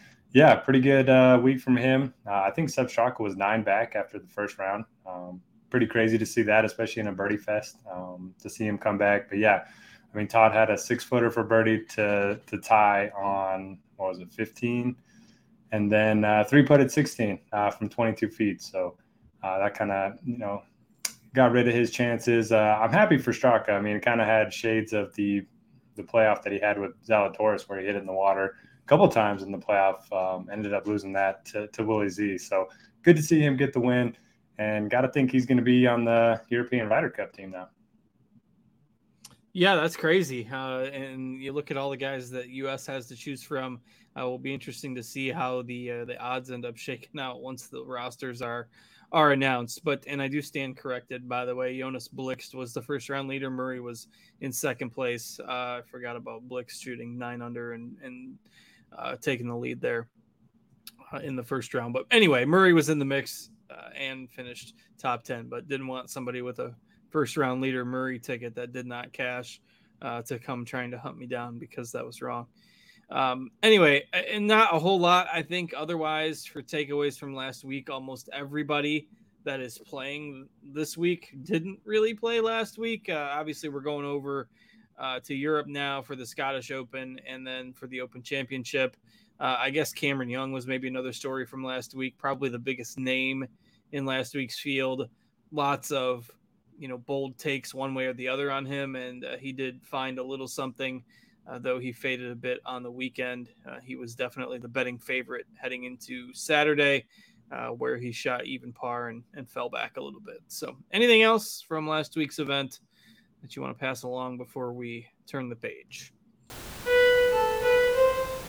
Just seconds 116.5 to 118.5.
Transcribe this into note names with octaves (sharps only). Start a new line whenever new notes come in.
B4
A4
B4
C5